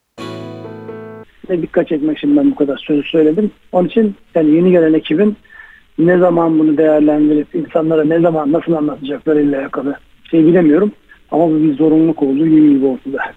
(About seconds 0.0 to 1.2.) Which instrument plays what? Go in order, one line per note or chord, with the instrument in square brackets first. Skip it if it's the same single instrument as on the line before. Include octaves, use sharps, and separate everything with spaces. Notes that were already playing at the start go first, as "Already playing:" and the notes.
[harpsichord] A2 E3 C#4 F#4 B4 [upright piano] B3
[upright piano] B3
A3
A3